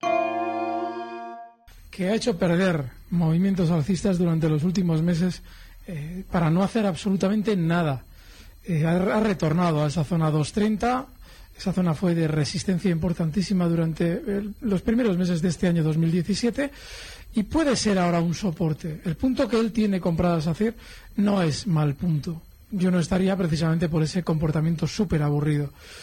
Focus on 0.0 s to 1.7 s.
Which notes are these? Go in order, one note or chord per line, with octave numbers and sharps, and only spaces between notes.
A2 A#3 F4 E5 C#6